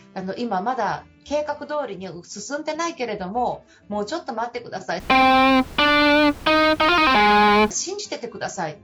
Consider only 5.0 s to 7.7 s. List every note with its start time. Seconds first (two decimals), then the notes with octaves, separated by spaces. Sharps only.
5.11 C4
5.79 D4
6.47 D#4
6.81 D#4
6.89 F4
6.98 D#4
7.07 C4
7.15 G#3